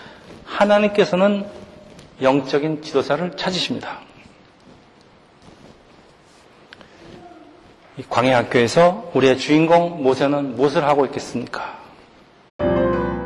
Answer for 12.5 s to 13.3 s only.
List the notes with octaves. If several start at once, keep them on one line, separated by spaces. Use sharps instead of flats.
C2 A#2 F3 D5
C5
B4